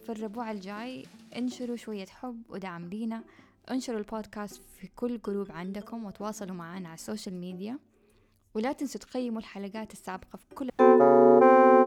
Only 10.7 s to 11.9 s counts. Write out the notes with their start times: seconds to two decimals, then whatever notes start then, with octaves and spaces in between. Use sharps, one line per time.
10.79 B3 C4 F#4 A4
10.99 C#3
11.41 C4